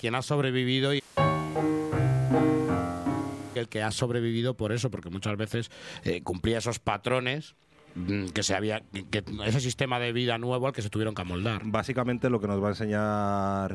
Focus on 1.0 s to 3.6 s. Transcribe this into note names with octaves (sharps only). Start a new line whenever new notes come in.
D#2 C#5
D#3
C2
C3 D#3
F2
C#3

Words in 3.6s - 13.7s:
el que ha sobrevivido por eso, porque muchas veces eh, cumplía esos patrones que se había que, ese sistema de vida nuevo al que se tuvieron que amoldar. Básicamente lo que nos va a enseñar